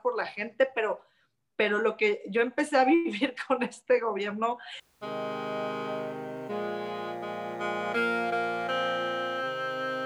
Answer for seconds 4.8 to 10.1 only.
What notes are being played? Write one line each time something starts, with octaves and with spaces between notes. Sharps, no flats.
C3 D#3 G#3
A#2 F3 G#3
G#3
G#3
A#2 F3 A#3
A#3
C4
C3 D#3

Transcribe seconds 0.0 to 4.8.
por la gente, pero pero lo que yo empecé a vivir con este gobierno